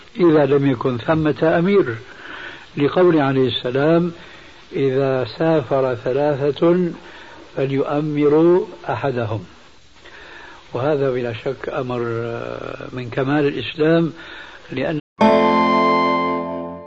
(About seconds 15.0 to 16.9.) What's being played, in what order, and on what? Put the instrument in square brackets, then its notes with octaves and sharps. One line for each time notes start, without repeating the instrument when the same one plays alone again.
[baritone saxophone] F2 [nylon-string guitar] A3 [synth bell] D5 E5 A5 [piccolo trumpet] C6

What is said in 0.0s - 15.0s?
إذا لم يكن ثمة أمير. لقول عليه السلام إذا سافر ثلاثة فليؤمروا أحدهم. وهذا بلا شك أمر من كمال الإسلام لأن